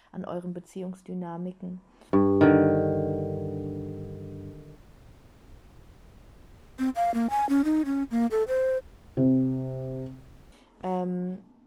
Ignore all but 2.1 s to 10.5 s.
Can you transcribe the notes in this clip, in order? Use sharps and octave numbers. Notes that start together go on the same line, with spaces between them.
G2
D3 D#3
C4
F5
A#3
G#5
C#4
D#4
C#4
A#3
A4
C5
C3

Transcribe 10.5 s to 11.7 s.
Ähm,